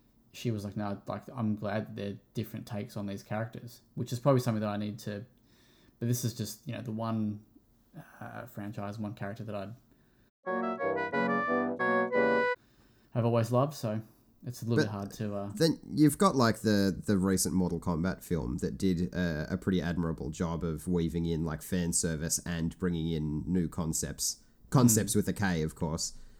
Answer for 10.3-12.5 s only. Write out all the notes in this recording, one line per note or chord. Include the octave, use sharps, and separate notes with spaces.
A#2 F#3 A#3 C#5
E5
G2 E3 A#3 C#5
B4
E2 C#3 F#3 A#3 B4
D5
G2 E3 B3
B2 F#3 A#3 C#5
E2 C#3 G3 A#3 B4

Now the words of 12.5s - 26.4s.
have always loved, so it's a little But- bit hard to. Uh, Then you've got like the the recent Mortal Kombat film that did a, a pretty admirable job of weaving in like fan service and bringing in new concepts, concepts with a K, of course,